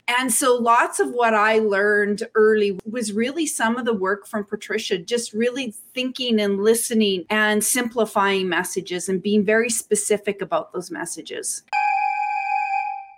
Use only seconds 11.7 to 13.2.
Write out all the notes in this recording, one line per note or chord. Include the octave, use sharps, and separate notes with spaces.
G5 G#5 D7 D#7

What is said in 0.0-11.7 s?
And so, lots of what I learned early was really some of the work from Patricia, just really thinking and listening and simplifying messages and being very specific about those messages.